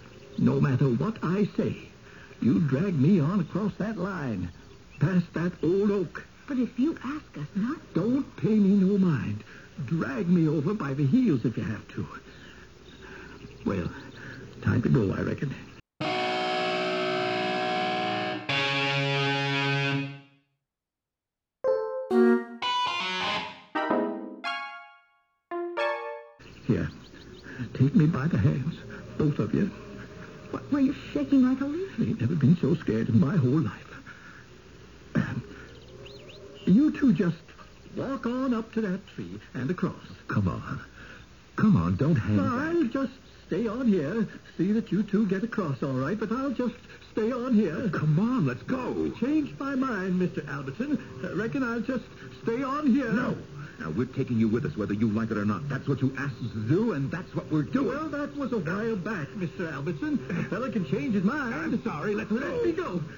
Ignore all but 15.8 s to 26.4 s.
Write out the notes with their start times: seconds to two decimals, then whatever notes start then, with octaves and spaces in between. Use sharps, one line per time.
16.02 D#4 F#4
18.49 C#3 C#5
21.64 A4 C5
22.11 A#3 F#4
22.63 B4
22.87 F4
23.00 F#3
23.20 F2 G#3
23.75 D#4 G4 A#4 E5 G5 B5
23.90 G#3 A3 B3 C4 D#4 E4
24.44 F5 G#5 C#6 F6
25.51 F4
25.77 A#4 D5 G#5 A5 C#6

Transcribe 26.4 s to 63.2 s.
Here, take me by the hands, both of you. What, were you shaking like a leaf? I Ain't never been so scared in my whole life. You two just walk on up to that tree and across. Come on. Come on, don't hang I'll back. just stay on here. See that you two get across all right, but I'll just stay on here. Oh, come on, let's go. Changed my mind, Mr. Albertson. I reckon I'll just stay on here. No. Now, we're taking you with us, whether you like it or not. That's what you asked us to do, and that's what we're doing. Well, that was a while back, Mr. Albertson. A fella can change his mind. I'm sorry. Let go. me go.